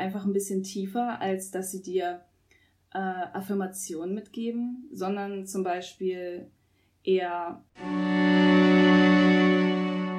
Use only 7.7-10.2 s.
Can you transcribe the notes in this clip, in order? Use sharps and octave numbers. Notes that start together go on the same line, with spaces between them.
F#3 D4 F#4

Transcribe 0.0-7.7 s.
einfach ein bisschen tiefer, als dass sie dir äh, Affirmationen mitgeben, sondern zum Beispiel eher,